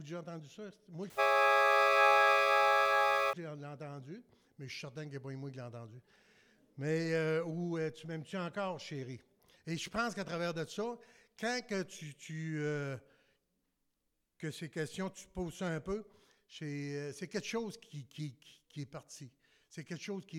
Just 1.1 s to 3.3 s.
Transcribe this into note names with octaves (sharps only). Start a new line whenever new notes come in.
G#4 C#5 E5 G#5 D6 D#6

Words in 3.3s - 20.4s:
je l'ai entendu, mais je suis certain qu'il n'y a pas moi qui l'ai entendu. Mais, euh, ou tu m'aimes-tu encore, chérie? Et je pense qu'à travers de ça, quand que tu, tu que ces questions, tu poses ça un peu, c'est quelque chose qui, qui, qui est parti. C'est quelque chose qui